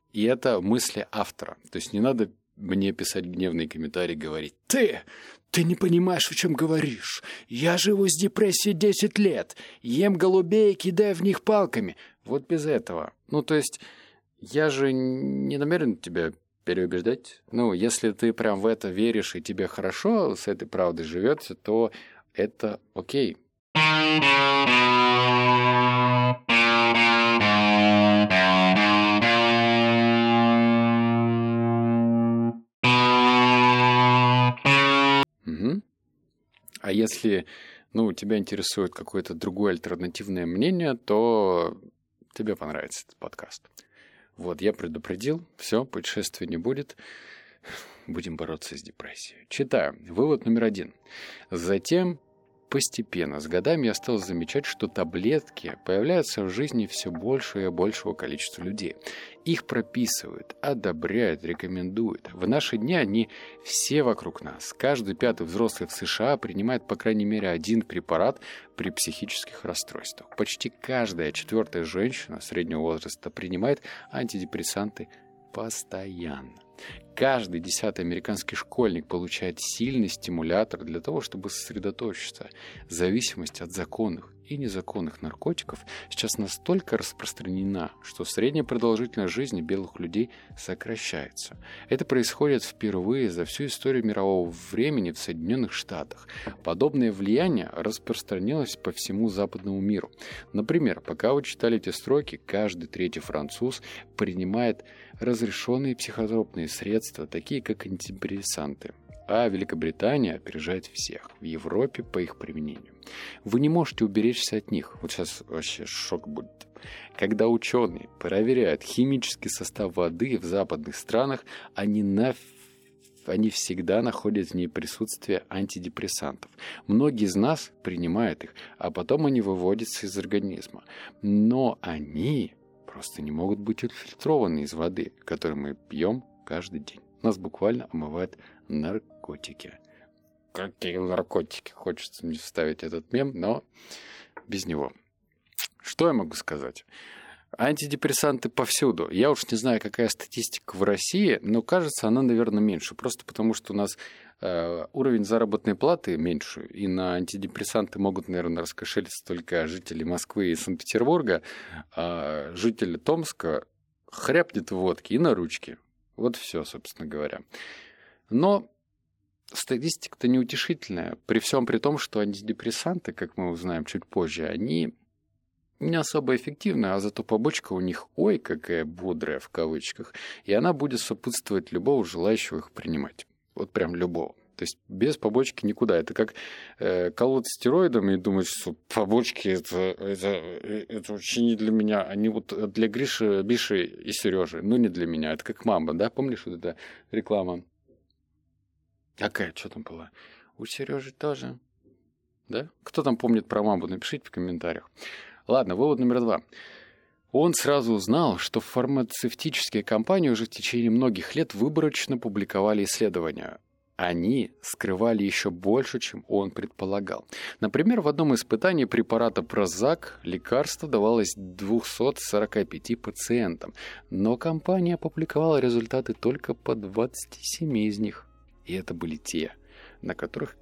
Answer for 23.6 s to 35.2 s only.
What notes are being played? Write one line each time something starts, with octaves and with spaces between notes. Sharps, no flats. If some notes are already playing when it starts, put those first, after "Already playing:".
D#3
C#3
B2
A#2
A#2
G#2
F#2
G#2
A#2
B2
C#3